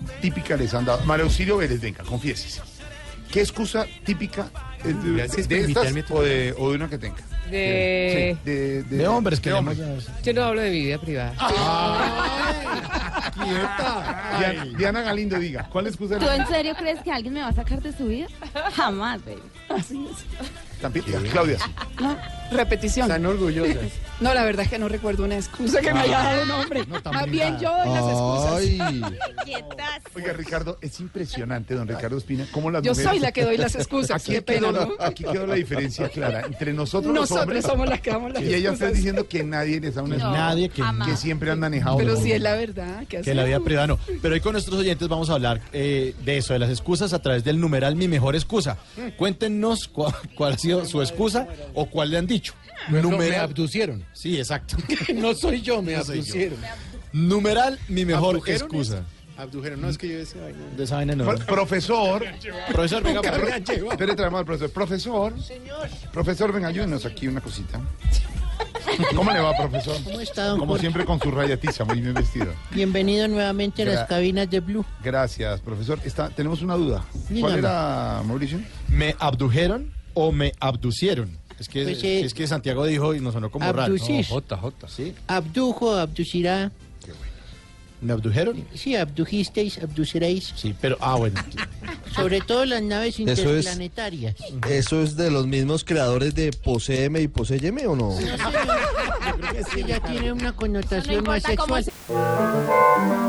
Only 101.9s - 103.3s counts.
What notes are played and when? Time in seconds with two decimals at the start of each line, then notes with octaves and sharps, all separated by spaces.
102.10 A#2 E3
102.36 A3 G#4
102.52 D3 A3
102.68 B4 C5 D5 F#5 A5 C6
102.96 G3 D#4
103.09 G3 A#3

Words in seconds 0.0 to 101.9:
típica les han dado? María Auxilio Vélez, venga, confiésese. ¿Qué excusa típica Gracias de por estas invitarme. o de, o de una que tenga? De... Sí, de, De hombres que de hombres. Yo no hablo de mi vida privada. Diana, Diana Galindo, diga, ¿cuál excusa ¿Tú en serio crees que alguien me va a sacar de su vida? Jamás, baby. También, Claudia, sí. No, repetición. Están orgullosas. No, la verdad es que no recuerdo una excusa que me haya dado un hombre. No, tan Más bien yo doy las excusas. Oiga, Ricardo, es impresionante, don Ricardo Espina, cómo las Yo mujeres... soy la que doy las excusas. Aquí Qué pena, quedó, ¿no? aquí quedó la diferencia clara entre nosotros, los Nosotros hombres somos las que damos las y ella está diciendo que nadie les da una No, Nadie que, que siempre han manejado. Pero los si es la verdad, ¿qué que la vida privada no. Pero hoy con nuestros oyentes vamos a hablar eh, de eso, de las excusas a través del numeral Mi Mejor Excusa. Cuéntenos cua- cuál ha sido su excusa o cuál le han dicho. Bueno, me Numeral. abducieron. Sí, exacto. No soy yo, me No soy yo. abducieron. Numeral Mi Mejor ¿Abdujeron Excusa. esto? Abdujeron. No, es que yo decía... ay, no. De esa vaina no. Pro- Profesor, Profesor, venga, espere, traemos al profesor. Profesor, profesor, venga, ayúdenos aquí una cosita. ¿Cómo le va, profesor? ¿Cómo está, don Como Jorge? siempre con su rayatiza, muy bien vestido. Bienvenido nuevamente a Gra- las cabinas de Blue. Gracias, profesor. Está, tenemos una duda. ¿Cuál era, Mauricio? ¿Me abdujeron o me abducieron? Es que, Pues, eh, es que Santiago dijo y nos sonó como raro. abducir. No, J, J. ¿Sí? Abdujo, abducirá. ¿Me abdujeron? Sí, abdujisteis, abduciréis. Sí, pero, ah, bueno. Sobre todo las naves Eso es- interplanetarias. ¿Eso es de los mismos creadores de Poseeme y Poseyeme o no? No, señor. Es que ya tiene una No connotación más importa cómo sexual.